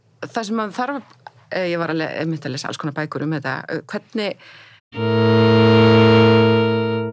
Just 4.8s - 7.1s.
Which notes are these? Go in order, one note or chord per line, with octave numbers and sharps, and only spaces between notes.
A2 A#4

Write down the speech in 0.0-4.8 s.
það sem maður þarf, uh, ég var að, le- einmitt að lesa alls konar bækur um þetta, uh, hvernig